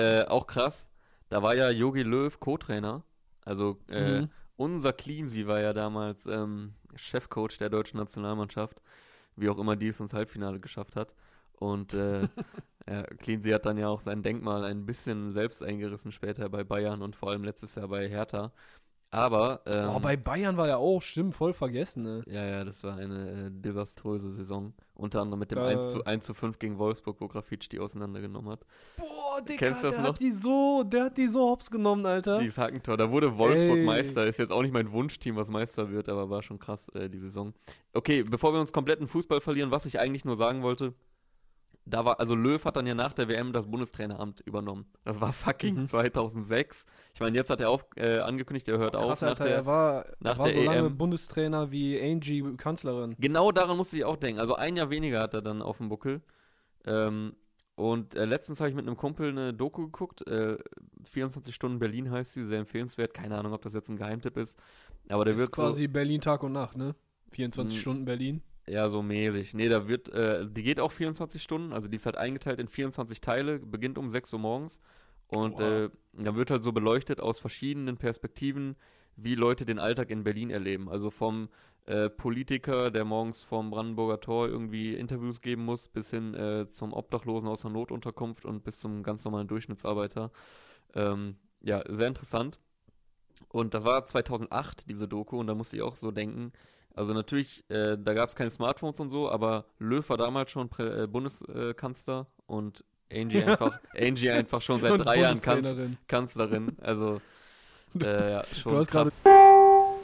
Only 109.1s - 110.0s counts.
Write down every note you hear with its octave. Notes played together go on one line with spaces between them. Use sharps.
G4 G5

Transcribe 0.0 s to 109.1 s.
äh, auch krass, da war ja Yogi Löw Co-Trainer. Also äh, Mhm. unser Cleansy war ja damals ähm, Chefcoach der deutschen Nationalmannschaft, wie auch immer die es ins Halbfinale geschafft hat. Und äh, ja, Cleansy hat dann ja auch sein Denkmal ein bisschen selbst eingerissen später bei Bayern und vor allem letztes Jahr bei Hertha. Aber ähm, oh, bei Bayern war der auch, stimmt, voll vergessen, ne? ja, ja, das war eine äh, desaströse Saison. Unter anderem mit dem Da- 1, zu, 1 zu 5 gegen Wolfsburg, wo Grafitsch die auseinandergenommen hat. Boah, Digga, Kennst du das der noch? hat die so, der hat die so hops genommen, Alter. Dieses Hackentor, da wurde Wolfsburg Ey. Meister. Ist jetzt auch nicht mein Wunschteam, was Meister wird, aber war schon krass, äh, die Saison. Okay, bevor wir uns komplett in Fußball verlieren, was ich eigentlich nur sagen wollte, da war, also Löw hat dann ja nach der WM das Bundestraineramt übernommen. Das war fucking Mhm. 2006. Ich meine, jetzt hat er auch äh, angekündigt, er hört Krass, auf nach Alter, der, er war, nach er war der so lange EM. Bundestrainer wie Angie Kanzlerin. Genau daran musste ich auch denken. Also ein Jahr weniger hat er dann auf dem Buckel. Ähm, und äh, letztens habe ich mit einem Kumpel eine Doku geguckt. Äh, 24 Stunden Berlin heißt sie, sehr empfehlenswert. Keine Ahnung, ob das jetzt ein Geheimtipp ist. Aber der ist wird quasi Berlin Tag und Nacht, ne? 24 Mhm. Stunden Berlin. Ja, so mäßig. Nee, da wird, äh, die geht auch 24 Stunden. Also die ist halt eingeteilt in 24 Teile, beginnt um 6 Uhr morgens. Und Wow. äh, da wird halt so beleuchtet aus verschiedenen Perspektiven, wie Leute den Alltag in Berlin erleben. Also vom äh, Politiker, der morgens vom Brandenburger Tor irgendwie Interviews geben muss, bis hin äh, zum Obdachlosen aus der Notunterkunft und bis zum ganz normalen Durchschnittsarbeiter. Ähm, ja, sehr interessant. Und das war 2008, diese Doku, und da musste ich auch so denken. Also natürlich, äh, da gab es keine Smartphones und so, aber Löw war damals schon Prä äh, Bundeskanzler und Angie einfach, Angie einfach schon seit drei Jahren Kanz. Kanzlerin. Also äh, ja, schon Du hast gerade.